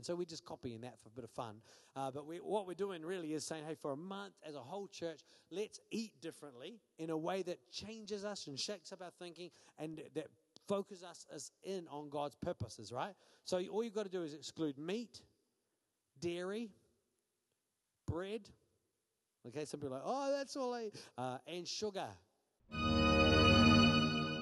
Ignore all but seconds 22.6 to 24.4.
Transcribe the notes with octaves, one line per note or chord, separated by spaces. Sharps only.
G1 D#2 D#6 F#6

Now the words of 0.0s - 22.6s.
And so we're just copying that for a bit of fun. Uh, but we, what we're doing really is saying, hey, for a month as a whole church, let's eat differently in a way that changes us and shakes up our thinking and that focuses us in on God's purposes, right? So all you've got to do is exclude meat, dairy, bread. Okay, some people are like, oh, that's all I, uh, and sugar.